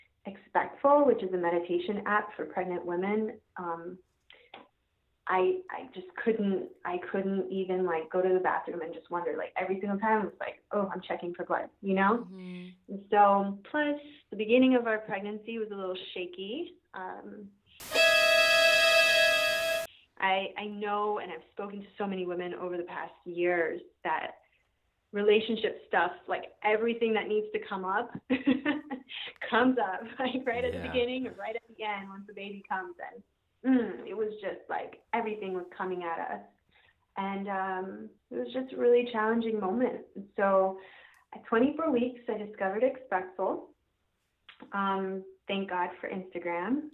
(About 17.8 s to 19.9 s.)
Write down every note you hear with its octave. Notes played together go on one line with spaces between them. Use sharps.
D#5 E5 G#6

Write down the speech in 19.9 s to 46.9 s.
I I know and I've spoken to so many women over the past years that relationship stuff like everything that needs to come up comes up like right at Yeah. the beginning or right at the end once the baby comes and mm, it was just like everything was coming at us and um, it was just a really challenging moment. So at 24 weeks i discovered expectful. Um, thank god for instagram.